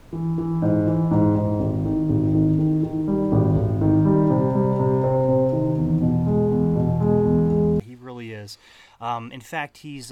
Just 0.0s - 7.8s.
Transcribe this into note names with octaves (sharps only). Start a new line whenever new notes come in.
E3
E3
G#2
E3
G#2
G#2
G#1
D#3
G#1
D#3
D#3
D#3
G3
G#1
G#1
D#3
G3
C3
G3
C3
C4
C3
D#3
E2
B2
G#3
E2
B2
G#3
E2
G#3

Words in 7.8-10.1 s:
He really is. Um, in fact, he's.